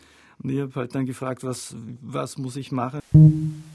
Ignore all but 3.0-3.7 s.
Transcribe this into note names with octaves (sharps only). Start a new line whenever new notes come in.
D#3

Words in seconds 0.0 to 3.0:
Und ich habe halt dann gefragt, was, was muss ich machen?